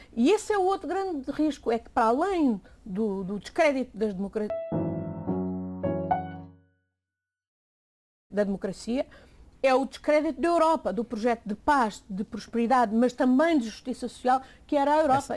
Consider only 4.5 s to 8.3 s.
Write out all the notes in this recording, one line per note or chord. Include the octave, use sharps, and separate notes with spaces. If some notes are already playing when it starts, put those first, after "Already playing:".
Already playing: E5
G#1 F#2 E3
F#2 F#3 C#4
F#2 E3 C#4 C#5
F#5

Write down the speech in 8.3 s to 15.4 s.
da democracia, é o descrédito da Europa, do projeto de paz, de prosperidade, mas também de justiça social, que era a Europa.